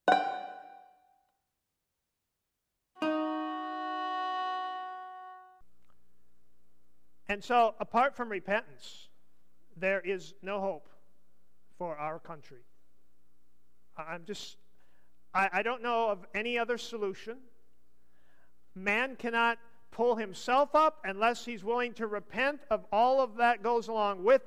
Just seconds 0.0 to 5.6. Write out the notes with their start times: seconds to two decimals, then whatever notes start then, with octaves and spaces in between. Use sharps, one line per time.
0.08 F#5 G5
3.02 D#4 F#4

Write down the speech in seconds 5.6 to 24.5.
And so, apart from repentance, there is no hope for our country. I'm just, I, I don't know of any other solution. Man cannot pull himself up unless he's willing to repent of all of that goes along with